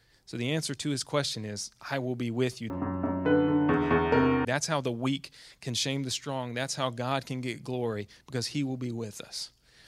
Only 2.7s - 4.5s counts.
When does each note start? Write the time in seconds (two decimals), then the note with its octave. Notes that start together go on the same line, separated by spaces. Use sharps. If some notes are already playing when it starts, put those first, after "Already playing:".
Already playing: F#2 F3
2.82 F#2
3.03 F#2
3.25 D3 B4
3.48 D3
3.69 E2
3.90 E2
4.12 C3 A#4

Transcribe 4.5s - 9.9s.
That's how the weak can shame the strong. That's how God can get glory, because he will be with us.